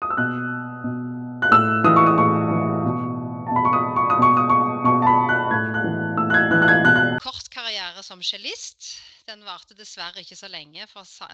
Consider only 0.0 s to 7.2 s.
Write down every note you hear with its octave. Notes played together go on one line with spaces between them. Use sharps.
D#6
E6
B2 F#6
B2
F#6
A2 E6
E3 D#6
C#6
D#6
A2 C#6
E3
B2
A5
B2 B5
C#6
D#6
C#6
D#6
B2 C#6
D#6
C#6
B2 C#6
A5
B5
F#6
A2 G#6
F#6
E3
A2 E6
F#6
G#6
E3 F#6
F#6
G#6
B2 F#6
F#6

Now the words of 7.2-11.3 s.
kort karriere som cellist. Den varte dessverre ikke så lenge, for,